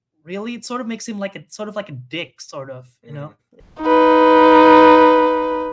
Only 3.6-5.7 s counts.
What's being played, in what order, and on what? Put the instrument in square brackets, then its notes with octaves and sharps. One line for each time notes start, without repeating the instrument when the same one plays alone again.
[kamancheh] D#4 B4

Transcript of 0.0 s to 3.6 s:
really? It sort of makes him like a sort of like a dick sort of you know? Mm-hmm.